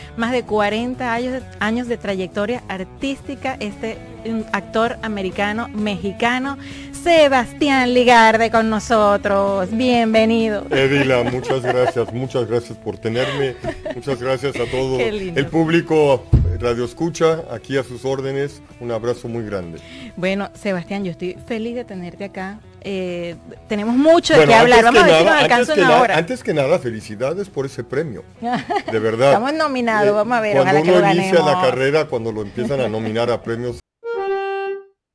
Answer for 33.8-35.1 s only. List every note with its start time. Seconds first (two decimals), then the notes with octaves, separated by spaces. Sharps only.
34.05 A#4
34.17 G4
34.28 G4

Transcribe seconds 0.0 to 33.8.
Más de 40 años, años de trayectoria artística, este actor americano, mexicano, Sebastián Ligarde con nosotros. Bienvenido. Edila, muchas gracias, muchas gracias por tenerme. Muchas gracias a todo el público Radio Escucha, aquí a sus órdenes. Un abrazo muy grande. Bueno, Sebastián, yo estoy feliz de tenerte acá. Eh, tenemos mucho de qué hablar. Vamos a ver si nos alcanza una hora. Antes que nada, felicidades por ese premio. De verdad. Estamos nominados, vamos a ver. Cuando uno inicia la carrera, cuando lo empiezan a nominar a premios